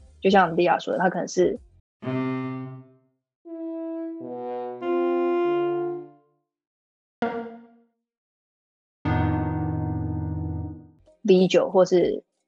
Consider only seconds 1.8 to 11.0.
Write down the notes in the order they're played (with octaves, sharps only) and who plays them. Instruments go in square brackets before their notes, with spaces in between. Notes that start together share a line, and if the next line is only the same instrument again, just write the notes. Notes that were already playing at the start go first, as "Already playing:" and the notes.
[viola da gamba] C3
[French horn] E4
B2
[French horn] C4 [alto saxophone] F4
[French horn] D3
[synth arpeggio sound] A#3
[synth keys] F2 A2 D#3 B3 D4 D#4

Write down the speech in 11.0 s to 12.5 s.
V 九或是